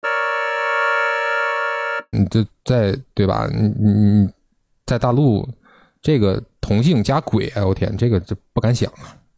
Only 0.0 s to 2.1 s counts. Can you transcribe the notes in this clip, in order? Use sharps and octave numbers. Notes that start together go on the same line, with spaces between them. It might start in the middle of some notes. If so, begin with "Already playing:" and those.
A#4 C#5 D5 C#6 E6 F6